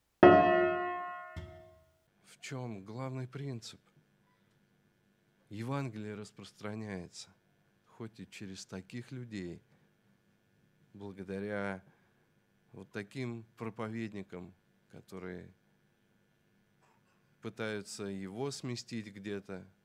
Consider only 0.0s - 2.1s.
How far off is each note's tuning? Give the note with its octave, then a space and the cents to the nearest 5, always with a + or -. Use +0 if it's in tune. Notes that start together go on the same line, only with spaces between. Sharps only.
F4 +35 E5 -45